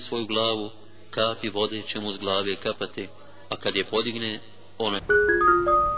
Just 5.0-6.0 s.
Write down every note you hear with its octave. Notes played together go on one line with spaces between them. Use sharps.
G#4 F#6
F4 G#6
D#6
F4 F6
D5 D#6